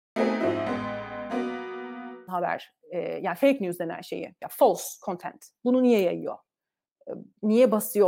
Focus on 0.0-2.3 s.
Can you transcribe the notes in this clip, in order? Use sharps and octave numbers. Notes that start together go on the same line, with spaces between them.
A3 B3 C4 D#4 G#4 A#4
G#2 F3 C4 D#4 E4
A1 G#3 B3
F#3 A#3 B3